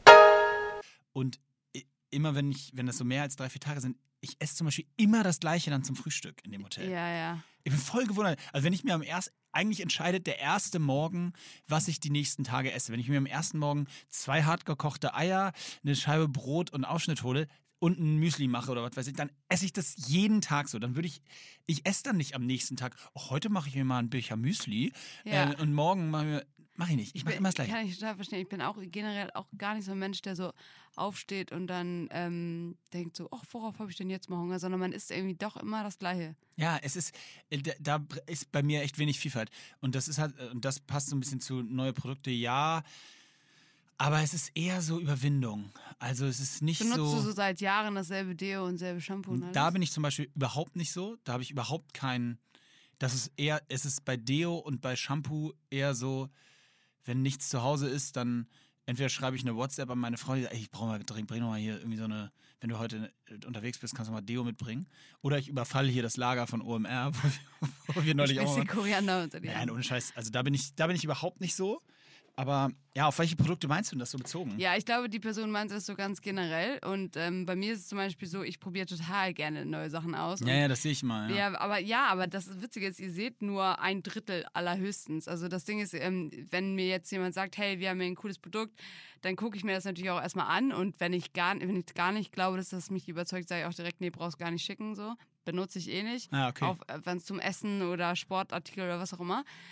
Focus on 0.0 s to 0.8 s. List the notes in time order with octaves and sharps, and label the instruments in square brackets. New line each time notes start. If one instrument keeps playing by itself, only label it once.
[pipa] G#4 A#4 D#5 G#5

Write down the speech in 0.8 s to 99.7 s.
Und immer wenn ich, wenn das so mehr als drei, vier Tage sind, ich esse zum Beispiel immer das Gleiche dann zum Frühstück in dem Hotel. Ja, ja. Ich bin voll gewundert. Also wenn ich mir am ersten, eigentlich entscheidet der erste Morgen, was ich die nächsten Tage esse. Wenn ich mir am ersten Morgen zwei hart gekochte Eier, eine Scheibe Brot und Aufschnitt hole und ein Müsli mache oder was weiß ich, dann esse ich das jeden Tag so. Dann würde ich, ich esse dann nicht am nächsten Tag, oh, heute mache ich mir mal ein Becher Müsli Ja. äh, und morgen mache ich, mir- mach ich nicht. Ich mache immer das Gleiche. Kann ich total verstehen. Ich bin auch generell auch gar nicht so ein Mensch, der so aufsteht und dann ähm, denkt so, ach, worauf habe ich denn jetzt mal Hunger? Sondern man isst irgendwie doch immer das Gleiche. Ja, es ist, äh, da- da ist bei mir echt wenig Vielfalt. Und das ist halt, äh, und das passt so ein bisschen zu neue Produkte, ja. Aber es ist eher so Überwindung. Also es ist nicht Benutzt so. du so seit Jahren dasselbe Deo und selbe Shampoo und alles? Da bin ich zum Beispiel überhaupt nicht so. Da habe ich überhaupt keinen. Das ist eher, es ist bei Deo und bei Shampoo eher so, wenn nichts zu Hause ist, dann entweder schreibe ich eine WhatsApp an meine Frau, die sagt, ey, ich brauche mal, dringend, bring doch mal hier irgendwie so eine, wenn du heute unterwegs bist, kannst du mal Deo mitbringen. Oder ich überfalle hier das Lager von OMR, wo wir, wo wir neulich auch Bisschen mal, Koriander unter die Nein, ohne Scheiß. Also da bin ich, da bin ich überhaupt nicht so. Aber ja, auf welche Produkte meinst du denn das so bezogen? Ja, ich glaube, die Person meint das so ganz generell. Und ähm, bei mir ist es zum Beispiel so, ich probiere total gerne neue Sachen aus. ja, ja, das sehe ich mal. Ja. Ja, aber ja, aber das Witzige ist, ihr seht nur ein Drittel allerhöchstens. Also das Ding ist, ähm, wenn mir jetzt jemand sagt, hey, wir haben hier ein cooles Produkt, dann gucke ich mir das natürlich auch erstmal an und wenn ich gar, wenn ich gar nicht glaube, dass das mich überzeugt, sage ich auch direkt, nee, brauchst gar nicht schicken, so. Benutze ich eh nicht. Ah, okay. Auch wenn es zum Essen oder Sportartikel oder was auch immer.